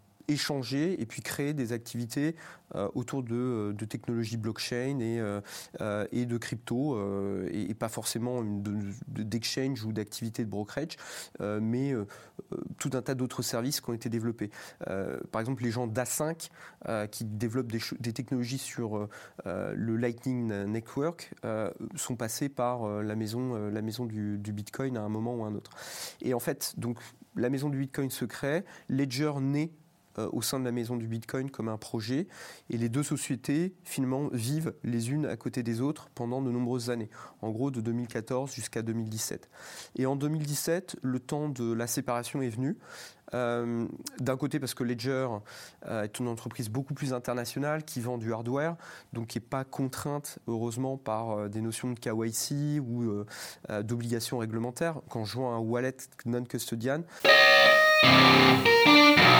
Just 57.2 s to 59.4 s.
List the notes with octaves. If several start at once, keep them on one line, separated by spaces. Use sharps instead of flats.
C#5 D#5
D#5
G2 C3
A#4
D4
B1 F2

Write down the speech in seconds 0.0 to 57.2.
échanger et puis créer des activités euh, autour de, de, technologies blockchain et, euh, et de crypto, euh, et, pas forcément d'exchange ou d'activités de brokerage, mais tout un tas d'autres services qui ont été développés. par exemple, les gens d'A5 qui développent des, technologies sur le Lightning Network sont passés par la maison, la maison du, du Bitcoin à un moment ou à un autre. Et en fait, donc, la maison du Bitcoin se crée, Ledger naît euh, au sein de la maison du Bitcoin comme un projet. Et les deux sociétés, finalement, vivent les unes à côté des autres pendant de nombreuses années. En gros, de 2014 jusqu'à 2017. Et en 2017, le temps de la séparation est venu. Euh, D'un côté parce que Ledger euh, est une entreprise beaucoup plus internationale qui vend du hardware, donc qui n'est pas contrainte heureusement par euh, des notions de KYC ou euh, euh, d'obligations réglementaires. Quand je vois un wallet non custodian,